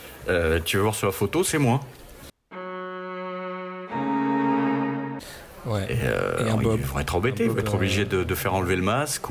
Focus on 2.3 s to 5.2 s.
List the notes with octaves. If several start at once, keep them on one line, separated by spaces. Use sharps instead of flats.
F#3
C#3 A3 A#3 D#4